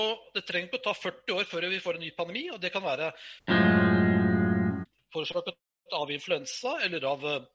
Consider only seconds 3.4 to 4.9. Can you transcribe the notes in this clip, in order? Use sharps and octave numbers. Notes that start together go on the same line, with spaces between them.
F#2 A2 F3 G#3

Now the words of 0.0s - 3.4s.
det trenger ikke å ta 40 år før vi får en ny pandemi. og Det kan være